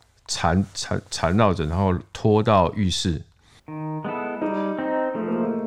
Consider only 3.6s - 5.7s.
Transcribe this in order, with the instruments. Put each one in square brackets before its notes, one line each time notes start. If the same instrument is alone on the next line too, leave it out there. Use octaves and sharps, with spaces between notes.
[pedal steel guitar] D#3
G#3 B3 E4 A4
[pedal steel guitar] G3 [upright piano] D#4
[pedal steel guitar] C4 D#4
[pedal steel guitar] F3 [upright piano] A3
[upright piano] A#3
A3